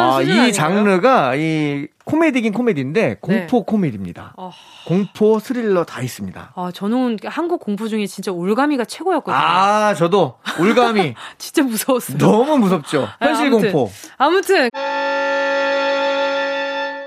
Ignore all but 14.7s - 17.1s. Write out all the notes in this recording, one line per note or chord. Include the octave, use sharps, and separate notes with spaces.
C#4 A5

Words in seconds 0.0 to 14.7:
아, 수준 이 아닌가요? 장르가 이 코미디긴 코미디인데 공포 코미디입니다. 어, 공포 스릴러 다 있습니다. 아, 저는 한국 공포 중에 진짜 올가미가 최고였거든요. 아, 저도 올감이 진짜 무서웠어요. 너무 무섭죠. 아, 현실 아무튼. 공포. 아무튼